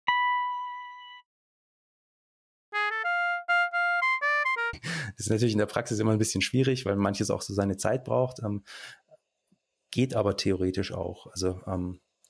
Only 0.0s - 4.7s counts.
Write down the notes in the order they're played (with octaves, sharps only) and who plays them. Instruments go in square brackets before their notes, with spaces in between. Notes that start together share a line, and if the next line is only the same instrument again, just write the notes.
[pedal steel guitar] B5
[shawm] G#4
A4
F5
F5
F5
C6
D5
C6
A#4